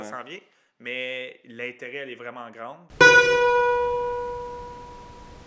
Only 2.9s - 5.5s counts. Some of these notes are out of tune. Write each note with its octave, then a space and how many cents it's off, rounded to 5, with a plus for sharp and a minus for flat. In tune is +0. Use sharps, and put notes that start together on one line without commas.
B4 -25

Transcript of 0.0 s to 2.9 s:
s'en vient, Mais l'intérêt, elle est vraiment grande.